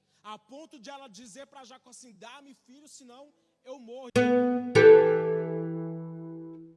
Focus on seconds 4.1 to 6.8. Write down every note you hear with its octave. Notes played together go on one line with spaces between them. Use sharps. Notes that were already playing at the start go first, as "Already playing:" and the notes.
B3
E3 G4 A4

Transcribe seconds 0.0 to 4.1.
A ponto de ela dizer para Jacó assim: dá-me filho, senão eu morro.